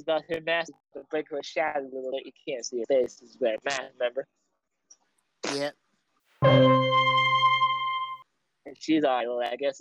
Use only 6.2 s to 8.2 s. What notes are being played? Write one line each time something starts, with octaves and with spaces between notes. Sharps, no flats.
C3 C5 C6